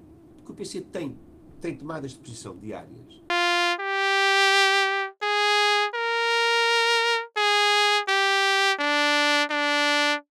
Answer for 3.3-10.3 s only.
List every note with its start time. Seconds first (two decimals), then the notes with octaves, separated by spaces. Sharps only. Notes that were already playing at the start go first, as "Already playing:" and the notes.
Already playing: F4
3.80 G4
5.23 G#4
5.95 A#4
7.37 G#4
8.09 G4
8.79 D4
9.51 D4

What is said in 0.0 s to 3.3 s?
Porque o PC tem, tem tomadas de posição diárias.